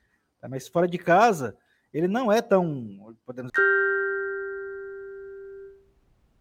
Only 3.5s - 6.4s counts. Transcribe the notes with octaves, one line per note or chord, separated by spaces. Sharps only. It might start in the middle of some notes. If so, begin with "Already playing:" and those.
G4 F6 G6 A#6